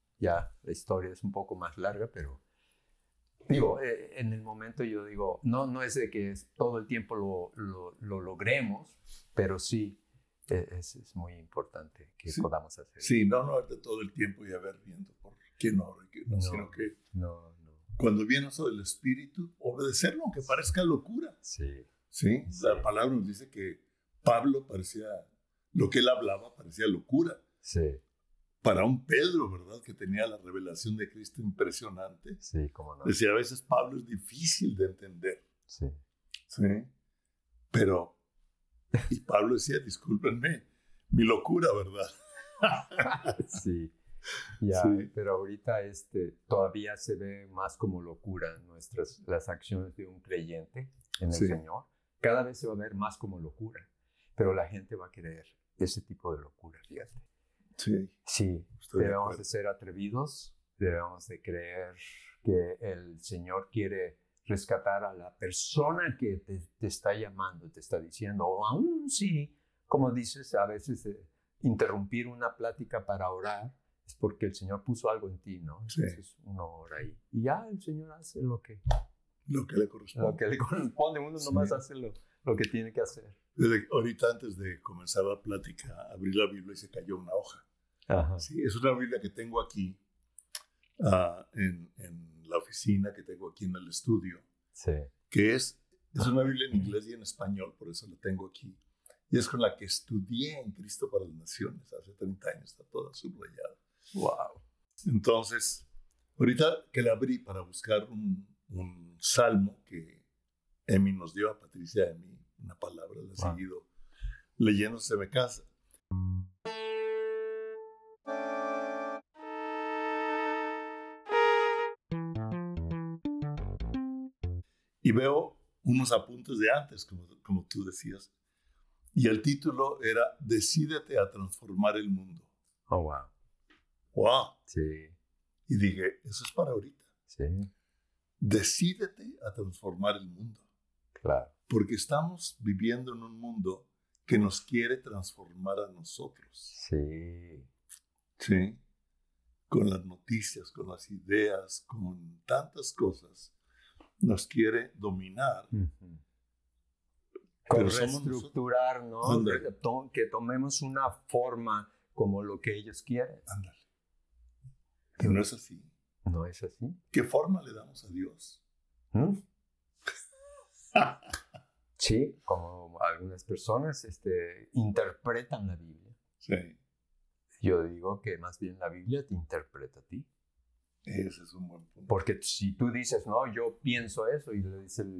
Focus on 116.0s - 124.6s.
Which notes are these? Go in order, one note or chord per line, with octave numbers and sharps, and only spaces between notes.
F#2
A3
A3 C#4 D4 G5 D6
D#4 A4
G#4 A#4
E3
A2
F3
E2
E3
D4
D3
F#1
A1
C4
F2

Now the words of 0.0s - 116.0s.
ya la historia es un poco más larga, pero digo, eh, en el momento yo digo, no, no es de que todo el tiempo lo, lo, lo logremos, pero sí es, es muy importante que Sí. podamos hacer. Sí, no, no de todo el tiempo y a ver viendo por quién no, No. sino que No, no. cuando viene eso del Espíritu, obedecerlo, aunque parezca locura. Sí, ¿sí? Sí. La palabra nos dice que Pablo parecía, lo que él hablaba parecía locura. sí, Para un Pedro, ¿verdad? Que tenía la revelación de Cristo impresionante. sí, cómo no. Decía, a veces Pablo es difícil de entender, Sí, ¿sí? Pero, y Pablo decía, discúlpenme, mi locura, ¿verdad? sí. Ya, Sí. pero ahorita este, todavía se ve más como locura nuestras, las acciones de un creyente en el Sí. Señor. Cada vez se va a ver más como locura, pero la gente va a querer ese tipo de locura, fíjate. Sí, Sí, estoy de debemos acuerdo. de ser atrevidos, debemos de creer que el Señor quiere rescatar a la persona que te, te está llamando, te está diciendo, o aún si, como dices, a veces eh, interrumpir una plática para orar es porque el Señor puso algo en ti, ¿no? Sí. Entonces uno ora ahí. Y ya el Señor hace lo que, Lo que le corresponde. lo que le corresponde, uno Sí. nomás hace lo, lo que tiene que hacer. Desde ahorita, antes de comenzar la plática, abrí la Biblia y se cayó una hoja. Ajá. Sí, es una Biblia que tengo aquí ah, en, en la oficina, que tengo aquí en el estudio, Sí. que es, es una Biblia en inglés y en español, por eso la tengo aquí. Y es con la que estudié en Cristo para las Naciones hace 30 años, está toda subrayada. Wow. Entonces, ahorita que la abrí para buscar un, un salmo que Emi nos dio a Patricia Emi, una palabra, la he Wow. seguido leyendo, se me casa.